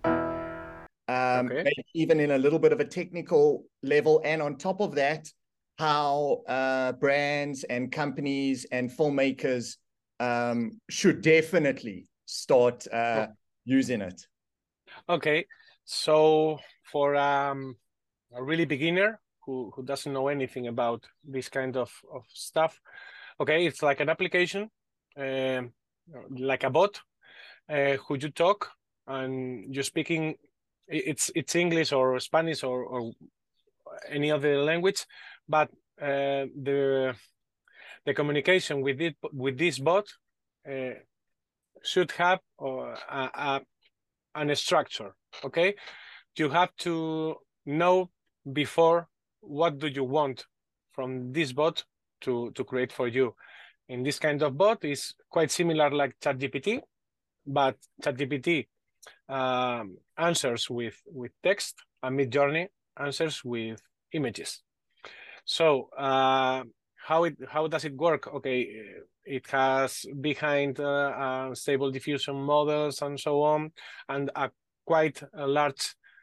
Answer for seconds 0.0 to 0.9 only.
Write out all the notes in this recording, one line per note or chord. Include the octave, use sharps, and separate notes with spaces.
E2 B2 E4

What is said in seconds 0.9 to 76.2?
um, okay. even in a little bit of a technical level, and on top of that, how uh, brands and companies and filmmakers um, should definitely start uh, oh. using it. Okay, so for um, a really beginner, who who doesn't know anything about this kind of of stuff okay it's like an application uh, like a bot uh, who you talk and you're speaking it's it's english or spanish or, or any other language but uh, the the communication with it with this bot uh, should have uh, a, a, a structure okay you have to know before what do you want from this bot to, to create for you? In this kind of bot is quite similar like ChatGPT, but ChatGPT um, answers with, with text and Midjourney answers with images. So uh, how it how does it work? Okay, it has behind uh, uh, stable diffusion models and so on, and a quite a large